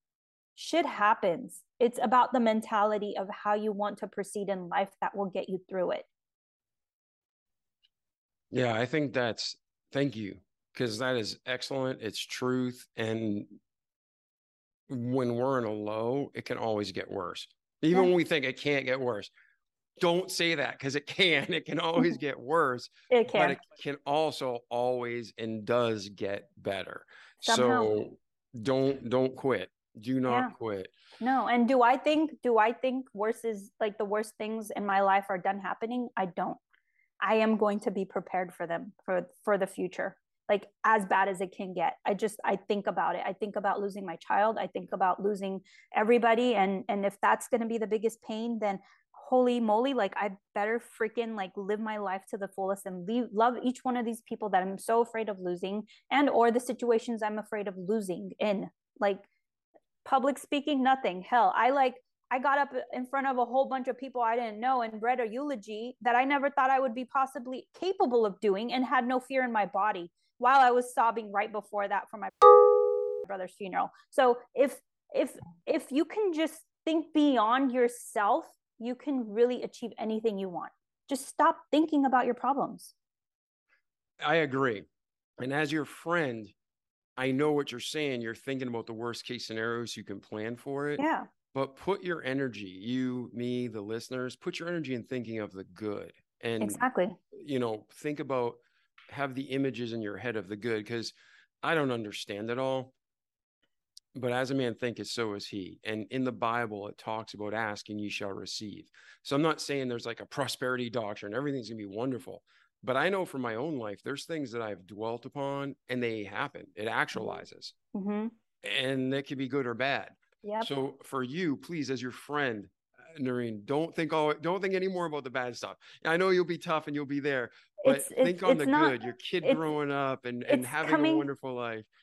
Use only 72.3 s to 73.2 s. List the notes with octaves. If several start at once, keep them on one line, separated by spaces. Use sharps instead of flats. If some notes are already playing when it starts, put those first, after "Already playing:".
G#4 A#4 B4 G#5 D6 D#6